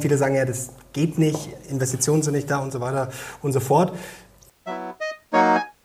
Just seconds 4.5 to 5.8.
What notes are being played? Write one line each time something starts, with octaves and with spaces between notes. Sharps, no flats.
F#3 B3 E4 E5
D#5
F#3 A#3 D#4 C#5
G#5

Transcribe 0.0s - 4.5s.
Viele sagen ja, das geht nicht, Investitionen sind nicht da und so weiter und so fort.